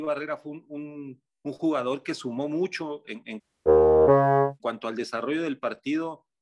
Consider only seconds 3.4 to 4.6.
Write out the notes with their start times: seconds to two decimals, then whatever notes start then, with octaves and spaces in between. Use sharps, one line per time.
3.66 D#2
4.07 C#3